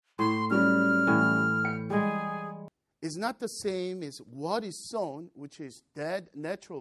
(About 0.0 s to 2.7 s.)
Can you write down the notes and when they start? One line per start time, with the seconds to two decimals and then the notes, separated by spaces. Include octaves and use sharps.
0.19 A2 C6
0.50 F#3 G3 C#4 F6
1.07 A2 E3 F#5
1.64 G5 C#7
1.90 G3 G#3 G#4